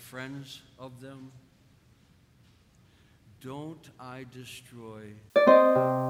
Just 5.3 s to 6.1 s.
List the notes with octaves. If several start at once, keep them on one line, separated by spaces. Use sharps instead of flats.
D5
C4 C5 D#5
C3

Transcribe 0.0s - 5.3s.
friends of them? Don't I destroy